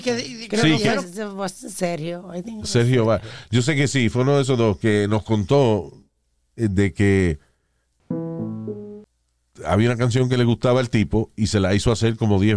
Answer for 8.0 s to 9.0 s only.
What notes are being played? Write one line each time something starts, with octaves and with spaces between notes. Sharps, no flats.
E3
A2
G#3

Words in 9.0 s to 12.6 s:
había una canción que le gustaba al tipo y se la hizo hacer como 10